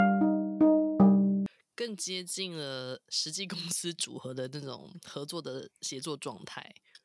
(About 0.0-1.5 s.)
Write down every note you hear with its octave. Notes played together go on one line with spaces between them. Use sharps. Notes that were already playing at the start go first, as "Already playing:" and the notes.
Already playing: G3 F5
D#4
D#4
G3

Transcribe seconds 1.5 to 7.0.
更接近了实际公司组合的那种合作的协作状态。